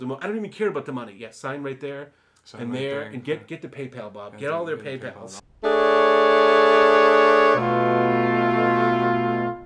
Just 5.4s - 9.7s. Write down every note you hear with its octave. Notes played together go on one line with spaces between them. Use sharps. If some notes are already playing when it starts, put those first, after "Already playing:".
A3 D4 G#4 C#5
B2 A3 F4